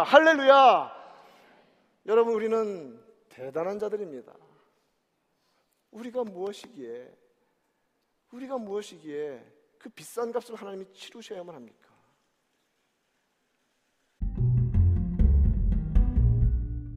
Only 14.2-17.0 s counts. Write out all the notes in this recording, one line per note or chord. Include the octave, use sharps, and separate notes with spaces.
C4
B2
E2
F2
F3
C#2
C3
F1
D#3
B3
A#1
D4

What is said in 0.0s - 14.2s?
할렐루야! 여러분, 우리는 대단한 자들입니다. 우리가 무엇이기에, 우리가 무엇이기에 그 비싼 값을 하나님이 치르셔야만 합니까?